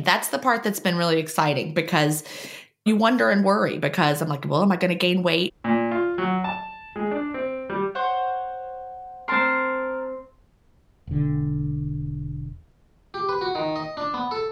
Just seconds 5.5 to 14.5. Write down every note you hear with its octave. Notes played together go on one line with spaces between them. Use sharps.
A#2
F4
F#3
A5
G#3
D4
C4
G3
C5 C#5 F#5
C4 A#4 A5 C6
E1 D3
G4
B4
F#4
D#3
D#5
D4
B3
A4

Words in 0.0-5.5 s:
That's the part that's been really exciting because you wonder and worry because I'm like, well, am I going to gain weight?